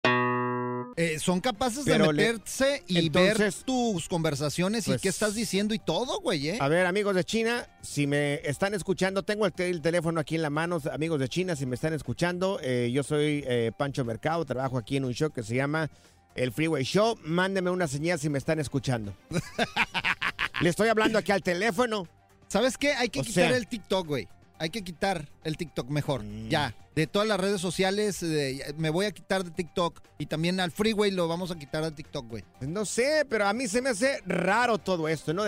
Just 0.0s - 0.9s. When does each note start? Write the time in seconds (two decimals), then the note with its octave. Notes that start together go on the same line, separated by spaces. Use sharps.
0.05 B2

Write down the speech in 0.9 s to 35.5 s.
Eh, son capaces Pero de le- meterse y ver Entonces, tus conversaciones y pues- qué estás diciendo y todo, güey, ¿eh? A ver, amigos de China, si me están escuchando, tengo el, el teléfono aquí en la mano, amigos de China, si me están escuchando, eh, yo soy Pancho Mercado, trabajo aquí en un show que se llama El Freeway Show. Mándenme una señal si me están escuchando. Le estoy hablando aquí al teléfono. ¿Sabes qué? Hay que O quitar sea- el TikTok, güey. Hay que quitar el TikTok mejor. Mm. Ya. De todas las redes sociales, eh, me voy a quitar de TikTok. Y también al Freeway lo vamos a quitar de TikTok, güey. No sé, pero a mí se me hace raro todo esto, ¿no?